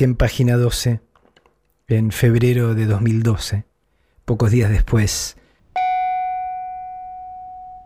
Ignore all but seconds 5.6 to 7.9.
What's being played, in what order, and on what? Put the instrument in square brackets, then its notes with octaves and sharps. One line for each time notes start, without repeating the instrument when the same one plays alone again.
[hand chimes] F#5 D7